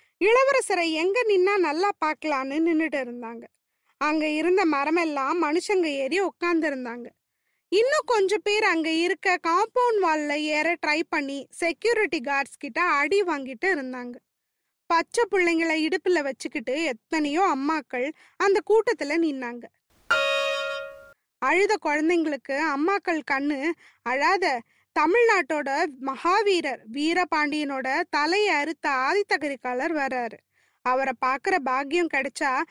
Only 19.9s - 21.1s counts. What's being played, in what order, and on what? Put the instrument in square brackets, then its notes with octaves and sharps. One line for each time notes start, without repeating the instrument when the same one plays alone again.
[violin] C#5 D#5 [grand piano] F6